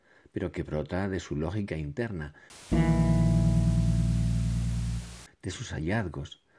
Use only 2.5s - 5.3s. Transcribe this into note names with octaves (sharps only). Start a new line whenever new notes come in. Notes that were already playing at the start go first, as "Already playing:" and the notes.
A#1 A#2 D#3 E3